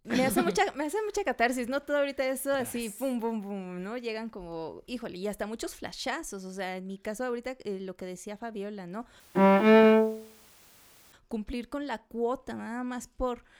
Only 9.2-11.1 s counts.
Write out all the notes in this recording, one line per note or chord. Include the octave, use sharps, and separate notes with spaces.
G3
A3